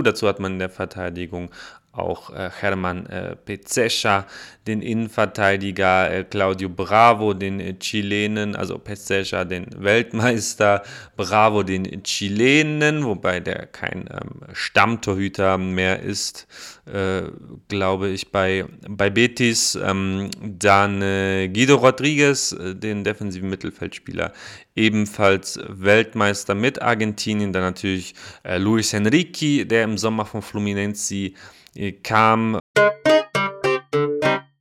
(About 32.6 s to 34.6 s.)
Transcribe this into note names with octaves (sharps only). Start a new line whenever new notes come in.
G#3
D#4 G#4
G3
C4 G4
D3
G3 C4 D#4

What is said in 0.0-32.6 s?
Dazu hat man in der Verteidigung auch äh, Hermann äh, Pezecha, den Innenverteidiger äh, Claudio Bravo, den äh, Chilenen, also Pezecha, den Weltmeister, Bravo, den Chilenen, wobei der kein ähm, Stammtorhüter mehr ist, äh, glaube ich, bei, bei Betis. Ähm, dann äh, Guido Rodriguez, den defensiven Mittelfeldspieler, ebenfalls Weltmeister mit Argentinien. Dann natürlich Luis Enrique, der im Sommer von Fluminense kam.